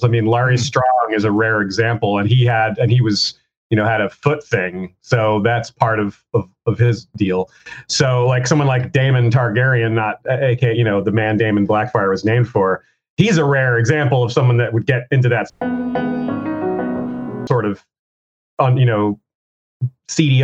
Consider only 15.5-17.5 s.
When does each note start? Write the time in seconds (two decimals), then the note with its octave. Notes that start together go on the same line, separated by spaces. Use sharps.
15.61 F2 B3
15.95 D#3 G#3 B3
16.28 G#2 C#4
16.46 D#4
16.61 F#3 F#4
16.79 B3
16.95 C#2
17.28 B2 G#3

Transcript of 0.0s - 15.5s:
I mean, Larry mm-hmm. Strong is a rare example, and he had and he was you know had a foot thing so that's part of, of, of his deal so like someone like Daemon targaryen not aka you know the man Daemon blackfyre was named for he's a rare example of someone that would get into that